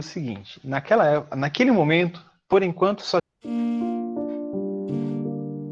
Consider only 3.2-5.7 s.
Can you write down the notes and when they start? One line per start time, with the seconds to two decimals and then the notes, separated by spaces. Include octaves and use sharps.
3.44 A#3 D4
3.81 F4
4.16 D4
4.53 G3
4.89 D3 A#3
5.25 A#3